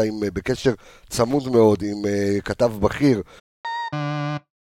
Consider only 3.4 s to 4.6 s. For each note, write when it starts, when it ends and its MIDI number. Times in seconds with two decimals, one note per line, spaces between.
3.65 3.88 82
3.93 4.37 50